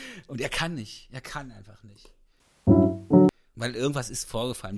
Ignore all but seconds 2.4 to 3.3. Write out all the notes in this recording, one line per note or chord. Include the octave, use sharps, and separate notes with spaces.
G2 F#3 C#4 E4
D3 F#3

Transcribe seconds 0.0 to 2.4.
Und er kann nicht. Er kann einfach nicht.